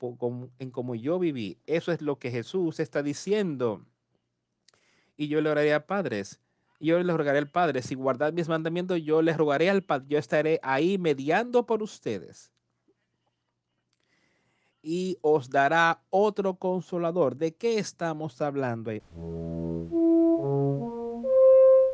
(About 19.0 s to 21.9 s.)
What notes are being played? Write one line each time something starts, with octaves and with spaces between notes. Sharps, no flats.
E2
E4
C#3
A#3
C5